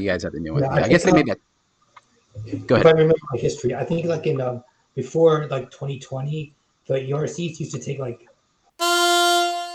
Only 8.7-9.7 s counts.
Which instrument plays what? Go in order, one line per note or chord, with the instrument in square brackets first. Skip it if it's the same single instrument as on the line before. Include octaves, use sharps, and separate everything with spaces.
[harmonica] F4